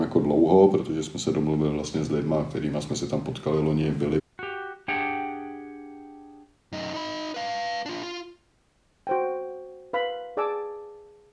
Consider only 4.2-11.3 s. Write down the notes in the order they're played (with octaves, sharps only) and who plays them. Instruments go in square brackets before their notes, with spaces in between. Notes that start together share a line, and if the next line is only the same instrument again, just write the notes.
[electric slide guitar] F#4 G4
D4 G4 G#4 F#5 G5
[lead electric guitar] F#2 D#4
D#4 B5
B4 F5
D4 F4
F4
[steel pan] F#4 C5 G5
B4 F5 B5
G#4 D5 G#5 A5 D6 E6